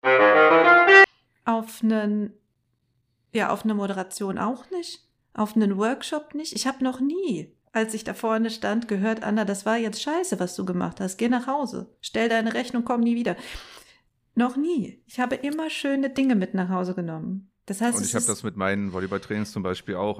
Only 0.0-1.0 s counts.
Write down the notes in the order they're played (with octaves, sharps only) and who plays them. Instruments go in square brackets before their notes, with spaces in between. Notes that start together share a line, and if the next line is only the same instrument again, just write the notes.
[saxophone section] C3
G#2
D#3
E3
F4
G4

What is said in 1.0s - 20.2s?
auf einen, ja, auf eine Moderation auch nicht, auf einen Workshop nicht. Ich habe noch nie, als ich da vorne stand, gehört, Anna, das war jetzt scheiße, was du gemacht hast. Geh nach Hause. Stell deine Rechnung, komm nie wieder. Noch nie. Ich habe immer schöne Dinge mit nach Hause genommen. Das heißt, und ich habe das mit meinen Volleyballtrainings zum Beispiel auch.